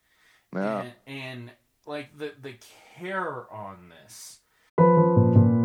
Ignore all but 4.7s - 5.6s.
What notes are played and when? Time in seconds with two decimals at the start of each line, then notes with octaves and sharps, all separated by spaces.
4.78 F3 B4 B5
4.97 F3
5.16 A#2
5.36 A#2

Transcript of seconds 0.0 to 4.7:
Yeah, and, and like the the care on this